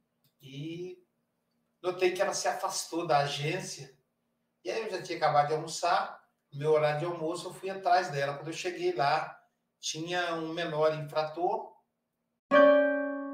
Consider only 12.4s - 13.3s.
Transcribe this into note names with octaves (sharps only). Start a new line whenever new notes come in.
C#4 D5 G6